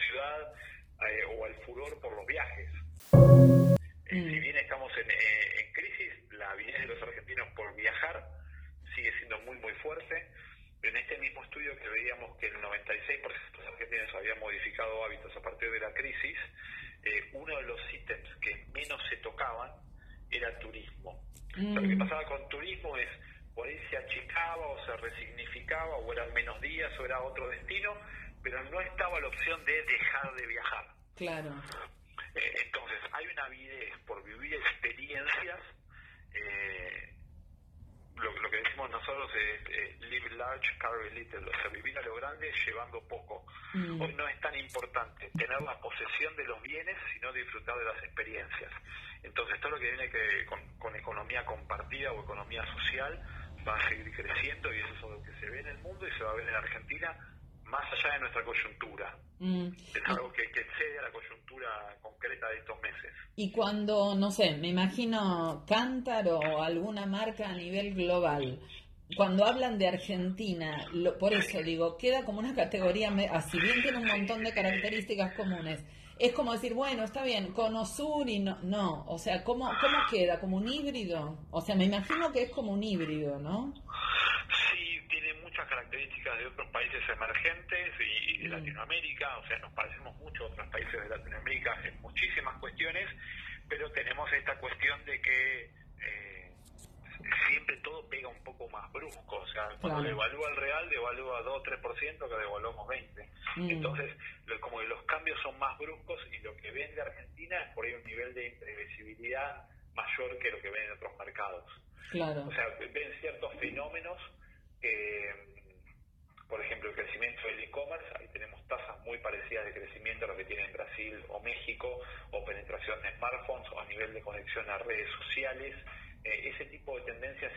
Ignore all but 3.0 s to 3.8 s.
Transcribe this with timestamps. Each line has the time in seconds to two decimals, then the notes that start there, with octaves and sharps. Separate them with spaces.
3.13 C3 F3 C#5